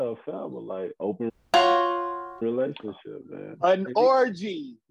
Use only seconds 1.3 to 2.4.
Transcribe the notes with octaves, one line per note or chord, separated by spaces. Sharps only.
F4 F#4 C#5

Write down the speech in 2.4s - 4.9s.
relationship, man. An orgy.